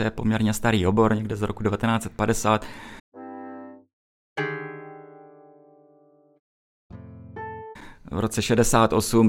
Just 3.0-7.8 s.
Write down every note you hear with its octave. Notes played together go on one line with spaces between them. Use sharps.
G2 C4 E4
D3 D#3 G4 G#4
F2 A2 C3
A4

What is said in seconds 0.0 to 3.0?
je poměrně starý obor, někde z roku 1950,